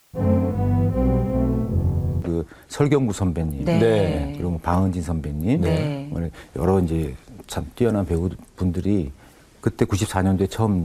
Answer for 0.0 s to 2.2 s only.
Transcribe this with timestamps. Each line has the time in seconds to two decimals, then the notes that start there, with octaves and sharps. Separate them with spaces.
0.17 F#2 D3 A3 C4
0.55 G1 G2 E3 B3
0.93 B1 B2 G3 C4
1.31 B1 B2 A3
1.68 F#1 E2 B2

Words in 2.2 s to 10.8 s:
그 설경구 선배님, 네. 네. 그리고 뭐 방은진 선배님, 네. 뭐 여러 이제 참 뛰어난 배우분들이 그때 94년도에 처음